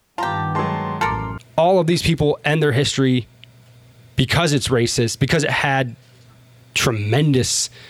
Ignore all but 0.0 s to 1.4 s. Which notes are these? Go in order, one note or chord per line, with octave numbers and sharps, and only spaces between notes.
G2 D#3 B3 F4 G4 A5 A#5
F#3 G#3 A5 C6
A1 F#2 A4 A#4 C6 D6 F6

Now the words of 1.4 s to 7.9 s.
all of these people and their history because it's racist, because it had tremendous